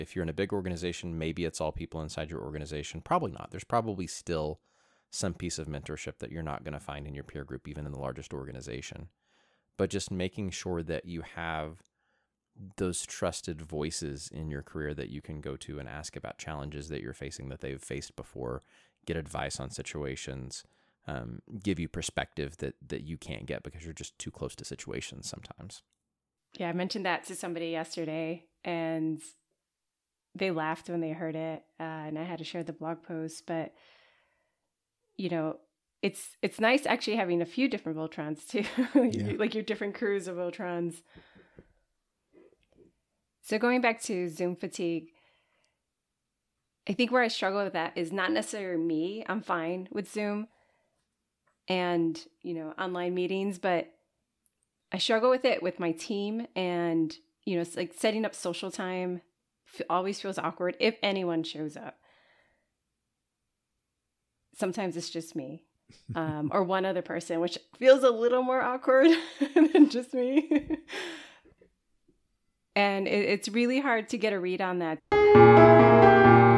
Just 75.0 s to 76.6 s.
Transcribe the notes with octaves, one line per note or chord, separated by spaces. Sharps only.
G#4
A#2
E4
A#3
G4
A#2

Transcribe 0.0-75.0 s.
If you're in a big organization, maybe it's all people inside your organization. Probably not. There's probably still some piece of mentorship that you're not going to find in your peer group, even in the largest organization. But just making sure that you have those trusted voices in your career that you can go to and ask about challenges that you're facing that they've faced before, get advice on situations, um, give you perspective that that you can't get because you're just too close to situations sometimes. Yeah, I mentioned that to somebody yesterday, and they laughed when they heard it, uh, and I had to share the blog post. But you know, it's it's nice actually having a few different Voltrons too, yeah. like your different crews of Voltrons. So going back to Zoom fatigue, I think where I struggle with that is not necessarily me. I'm fine with Zoom and, you know, online meetings, but I struggle with it with my team and, you know, it's like setting up social time always feels awkward if anyone shows up. Sometimes it's just me. Um, or one other person, which feels a little more awkward than just me. and it, it's really hard to get a read on that.